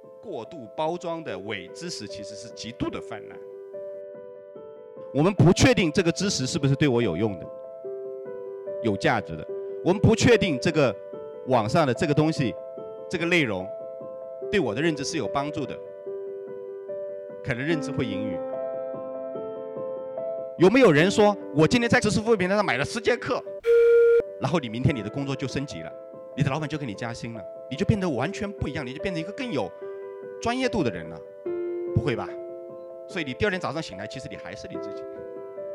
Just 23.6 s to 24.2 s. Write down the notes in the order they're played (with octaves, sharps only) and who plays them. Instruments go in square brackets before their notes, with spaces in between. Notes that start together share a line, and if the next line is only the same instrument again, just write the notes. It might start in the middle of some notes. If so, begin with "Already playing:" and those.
[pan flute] A#4